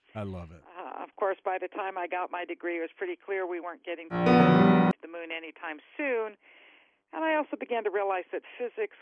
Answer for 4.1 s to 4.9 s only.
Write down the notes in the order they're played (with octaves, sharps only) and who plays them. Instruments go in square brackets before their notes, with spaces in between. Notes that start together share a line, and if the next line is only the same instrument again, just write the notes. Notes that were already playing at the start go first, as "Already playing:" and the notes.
Already playing: [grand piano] A#1
B3
F#3
G3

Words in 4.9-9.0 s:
to the moon anytime soon. And I also began to realize that physics